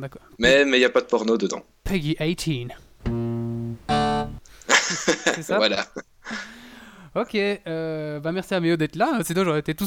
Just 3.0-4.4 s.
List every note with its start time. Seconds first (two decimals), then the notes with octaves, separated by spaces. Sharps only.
3.06 A#2
3.89 D1 D3 A3 D4